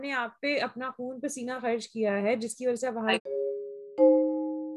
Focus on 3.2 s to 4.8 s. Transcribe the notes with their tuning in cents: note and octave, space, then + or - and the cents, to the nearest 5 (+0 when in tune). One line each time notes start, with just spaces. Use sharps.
G#4 -30 C#5 +0
D#4 +0 C5 +0 G#5 +30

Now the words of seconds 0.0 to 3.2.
نے آپ پہ اپنا خون پسینہ خرچ کیا ہے جس کی وجہ سے آپ وہاں